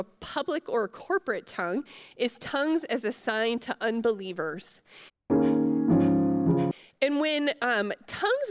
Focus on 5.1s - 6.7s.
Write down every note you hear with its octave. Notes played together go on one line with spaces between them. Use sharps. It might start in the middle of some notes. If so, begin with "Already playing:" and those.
D#3 A#3 C#4 G#4
G#2 F3 C#4
C#3 F3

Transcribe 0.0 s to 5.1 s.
a public or a corporate tongue is tongues as a sign to unbelievers.